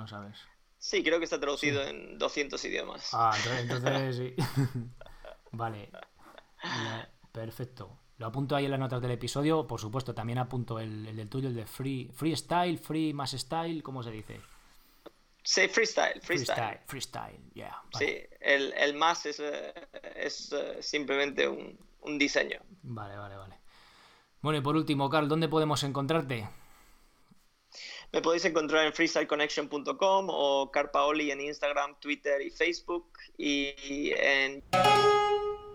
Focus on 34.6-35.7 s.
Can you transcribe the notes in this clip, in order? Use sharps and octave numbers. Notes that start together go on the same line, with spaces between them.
F#3
G#4
G#4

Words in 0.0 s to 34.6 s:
no sabes? Sí, creo que está traducido en 200 idiomas. Ah, entonces, sí. vale. Perfecto. Lo apunto ahí en las notas del episodio. Por supuesto, también apunto el, del tuyo, el de free, freestyle, free más style, ¿cómo se dice? Sí, freestyle, freestyle. Freestyle, yeah. Sí, el, el, más es, es eh, simplemente un, un diseño. Vale, vale, vale. Bueno, y por último, Carl, ¿dónde podemos encontrarte? Me podéis encontrar en freestyleconnection.com o Carpaoli en Instagram, Twitter y Facebook y en